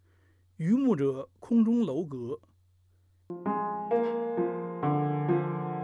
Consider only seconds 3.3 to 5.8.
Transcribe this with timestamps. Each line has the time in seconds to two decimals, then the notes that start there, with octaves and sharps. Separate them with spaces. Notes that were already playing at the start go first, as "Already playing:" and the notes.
Already playing: F3
3.46 G#3
3.91 A#3
4.37 F3
4.83 D3
5.28 F3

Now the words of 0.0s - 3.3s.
鱼目者，空中楼阁。